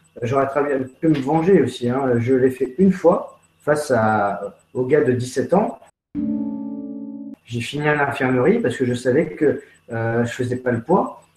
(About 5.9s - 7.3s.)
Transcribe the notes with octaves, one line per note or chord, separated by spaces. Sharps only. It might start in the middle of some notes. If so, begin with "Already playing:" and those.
A3 C#4 D4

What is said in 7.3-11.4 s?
J'ai fini à l'infirmerie parce que je savais que euh, je faisais pas le poids.